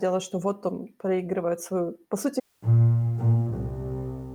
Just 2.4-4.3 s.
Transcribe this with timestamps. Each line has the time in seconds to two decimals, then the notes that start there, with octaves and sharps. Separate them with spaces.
2.63 A#2
3.18 A#2
3.54 C2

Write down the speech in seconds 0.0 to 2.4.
дело, что вот он проигрывает свою, по сути,